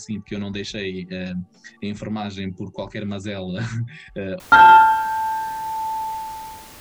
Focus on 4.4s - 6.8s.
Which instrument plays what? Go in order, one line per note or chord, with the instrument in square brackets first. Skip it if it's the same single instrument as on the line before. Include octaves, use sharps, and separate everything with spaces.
[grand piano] A5 G6 [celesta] F6